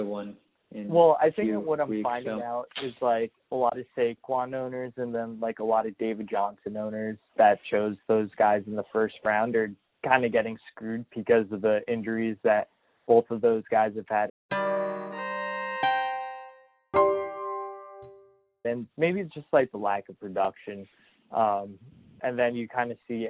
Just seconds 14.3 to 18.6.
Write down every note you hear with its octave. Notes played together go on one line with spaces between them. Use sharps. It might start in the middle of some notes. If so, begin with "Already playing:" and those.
D#3 F#3 G3 D5
C5 A#5
G5
G4 D5 C6